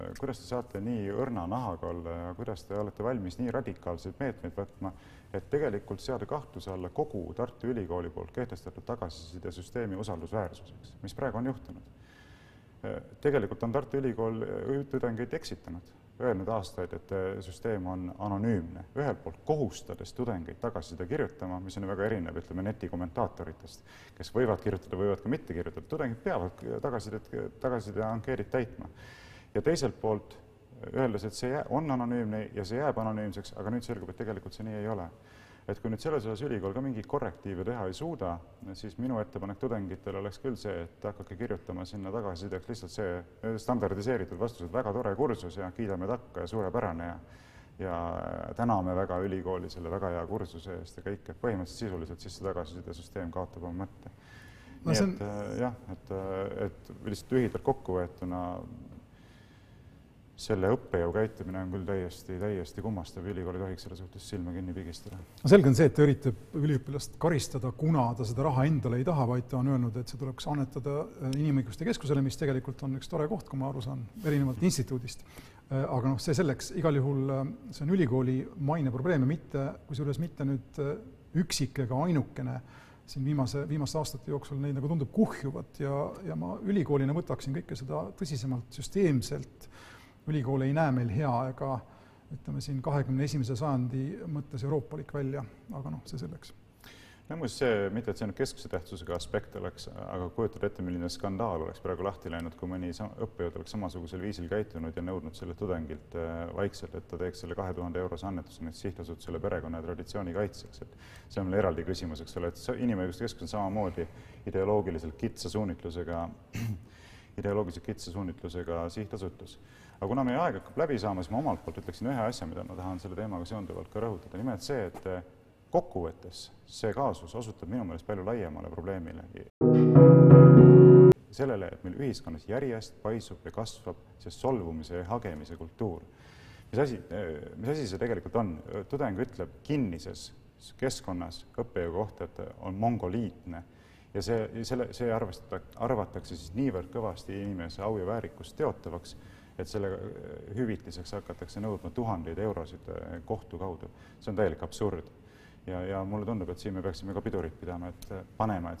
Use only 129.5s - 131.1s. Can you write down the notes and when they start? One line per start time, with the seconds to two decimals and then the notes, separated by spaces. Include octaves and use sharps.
129.61 B2 D#3
129.95 C#3 E3
130.30 C#3 E3
130.57 F#3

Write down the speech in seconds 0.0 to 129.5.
kuidas te saate nii õrna nahaga olla ja kuidas te olete valmis nii radikaalseid meetmeid võtma, et tegelikult seada kahtluse alla kogu Tartu Ülikooli poolt kehtestatud tagasisidesüsteemi usaldusväärsuseks, mis praegu on juhtunud? tegelikult on Tartu Ülikool tudengeid eksitanud öelnud aastaid, et süsteem on anonüümne, ühelt poolt kohustades tudengeid tagasiside kirjutama, mis on väga erinev, ütleme, netikommentaatoritest, kes võivad kirjutada, võivad ka mitte kirjutada, tudengid peavad tagasisidet, tagasiside ankeedid täitma. ja teiselt poolt öeldes, et see on anonüümne ja see jääb anonüümseks, aga nüüd selgub, et tegelikult see nii ei ole. Et kui nüüd selles osas ülikool ka mingeid korrektiive teha ei suuda, siis minu ettepanek tudengitele oleks küll see, et hakake kirjutama sinna tagasisideks lihtsalt see standardiseeritud vastused, väga tore kursus ja kiidame takka ja suurepärane ja ja täname väga ülikooli selle väga hea kursuse eest ja kõik, et põhimõtteliselt sisuliselt siis see tagasisidesüsteem kaotab oma mõtte. No,. nii on... et jah, et, et lihtsalt lühidalt kokkuvõetuna selle õppejõu käitumine on küll täiesti, täiesti kummastav, ülikool ei tohiks selle suhtes silma kinni pigistada. no selge on see, et ta üritab üliõpilast karistada, kuna ta seda raha endale ei taha, vaid ta on öelnud, et see tuleks annetada äh, Inimõiguste Keskusele, mis tegelikult on üks tore koht, kui ma aru saan, erinevalt instituudist. Äh, aga noh, see selleks, igal juhul äh, see on ülikooli maine probleem ja mitte, kusjuures mitte nüüd üksik ega ainukene siin viimase, viimaste aastate jooksul neid nagu tundub kuhjuvat ja, ja ma ülikoolina võtaksin kõike seda tõsisemalt, süsteemselt ülikool ei näe meil hea ega ütleme siin kahekümne esimese sajandi mõttes euroopalik välja, aga noh, see selleks. No muuseas see, mitte et see nüüd keskse tähtsusega aspekt oleks, aga kujutad ette, milline skandaal oleks praegu lahti läinud, kui mõni õppejõud oleks samasugusel viisil käitunud ja nõudnud sellelt tudengilt äh, vaikselt, et ta teeks selle kahe tuhande eurose annetuse nüüd sihtasutusele perekonna ja traditsiooni kaitseks, et see on veel eraldi küsimus, eks ole, et Inimõiguste Keskus on samamoodi ideoloogiliselt kitsa suunitlusega, ideoloogiliselt kitsa suunitlusega sihtasutus aga kuna meie aeg hakkab läbi saama, siis ma omalt poolt ütleksin ühe asja, mida ma tahan selle teemaga seonduvalt ka rõhutada, nimelt see, et eh, kokkuvõttes see kaasus osutab minu meelest palju laiemale probleemile,